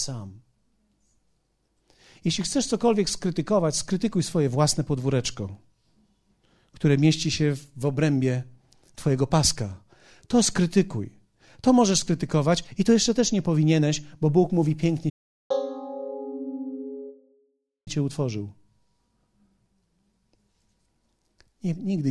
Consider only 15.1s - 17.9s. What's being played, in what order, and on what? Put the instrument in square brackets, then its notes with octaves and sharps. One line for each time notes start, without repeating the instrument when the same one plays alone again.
[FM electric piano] C4 C#4 G#4